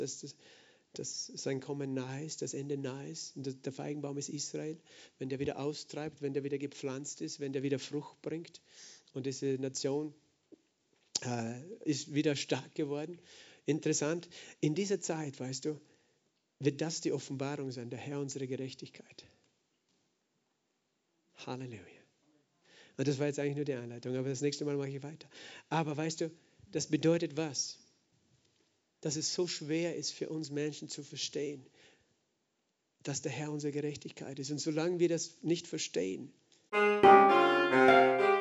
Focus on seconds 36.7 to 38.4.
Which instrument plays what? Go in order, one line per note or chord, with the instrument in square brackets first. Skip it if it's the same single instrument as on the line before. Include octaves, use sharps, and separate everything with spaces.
[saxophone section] G#3 G#4
[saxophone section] C#3 G#3 [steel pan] G4
[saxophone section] D3 C#4 F4
C3
[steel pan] F5
[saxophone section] G#3 G4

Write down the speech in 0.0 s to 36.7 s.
dass das dass sein Kommen nahe ist, das Ende nahe ist. Und der Feigenbaum ist Israel. Wenn der wieder austreibt, wenn der wieder gepflanzt ist, wenn der wieder Frucht bringt und diese Nation äh, ist wieder stark geworden. Interessant, in dieser Zeit, weißt du, wird das die Offenbarung sein, der Herr unserer Gerechtigkeit. Halleluja. Und das war jetzt eigentlich nur die Einleitung, aber das nächste Mal mache ich weiter. Aber weißt du, das bedeutet was? Dass es so schwer ist für uns Menschen zu verstehen, dass der Herr unsere Gerechtigkeit ist. Und solange wir das nicht verstehen,